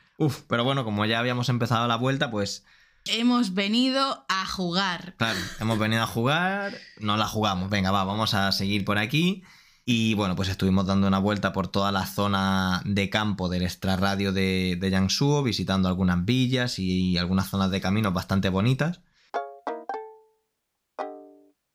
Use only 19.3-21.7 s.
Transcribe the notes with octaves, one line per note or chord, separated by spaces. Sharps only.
G#4 C#5 F5
A#3 D#4 E4
A4 G5
D3 G4 D#5